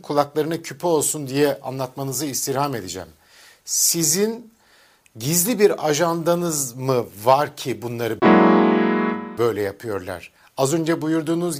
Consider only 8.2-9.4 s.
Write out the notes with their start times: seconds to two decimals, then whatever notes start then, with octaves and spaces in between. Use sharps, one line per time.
8.22 F#3 G#3 A#3 D4 E4 F#4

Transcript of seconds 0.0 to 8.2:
kulaklarına küpe olsun diye anlatmanızı istirham edeceğim. Sizin gizli bir ajandanız mı var ki bunları